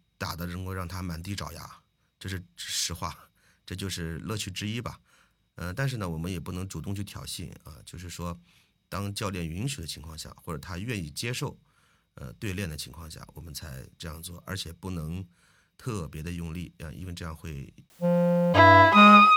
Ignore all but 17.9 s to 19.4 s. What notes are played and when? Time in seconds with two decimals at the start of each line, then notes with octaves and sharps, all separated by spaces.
18.02 F3
18.55 G2 E4
18.95 G#3 D#6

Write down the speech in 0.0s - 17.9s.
打的能够让他满地找牙，这是实话，这就是乐趣之一吧。呃，但是呢，我们也不能主动去挑衅啊，就是说，当教练允许的情况下，或者他愿意接受呃对练的情况下，我们才这样做，而且不能。特别的用力啊，因为这样会